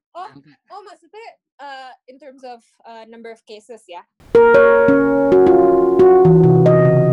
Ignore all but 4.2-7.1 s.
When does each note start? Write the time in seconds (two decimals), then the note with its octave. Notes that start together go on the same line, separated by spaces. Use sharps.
4.35 A#4
4.54 C#5
4.88 C#4
5.32 F#4
5.47 F4
5.99 F#4
6.25 E3
6.44 C3
6.66 D#5
6.85 C#3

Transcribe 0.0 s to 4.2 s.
Oh, Angka. Oh, maksudnya uh, in terms of uh, number of cases ya?